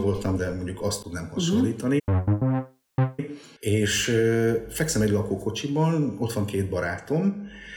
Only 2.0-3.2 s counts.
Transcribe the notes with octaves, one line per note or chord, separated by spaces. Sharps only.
G2
F#2
G#2
C3
C3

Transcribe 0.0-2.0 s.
hol voltam, de mondjuk azt tudnám hasonlítani.